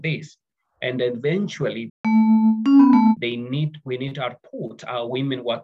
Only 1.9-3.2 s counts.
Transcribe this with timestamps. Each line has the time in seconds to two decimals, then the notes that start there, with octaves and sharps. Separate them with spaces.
2.05 A3
2.66 C#4
2.79 B3
2.93 A3